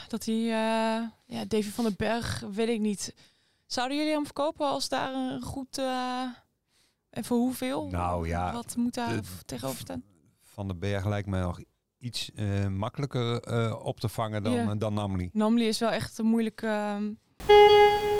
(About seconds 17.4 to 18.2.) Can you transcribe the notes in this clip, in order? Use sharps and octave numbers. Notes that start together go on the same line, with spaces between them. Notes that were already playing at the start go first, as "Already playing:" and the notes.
G#4
G#4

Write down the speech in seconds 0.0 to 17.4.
Dat hij, eh, ja, Davy van den Berg, weet ik niet. Zouden jullie hem verkopen als daar een goed, eh, en voor hoeveel? Nou ja, Wat moet daar de- tegenover staan? Van den Berg lijkt me nog iets eh, makkelijker eh, op te vangen dan, Ja. dan Namli. Nomley is wel echt een moeilijke...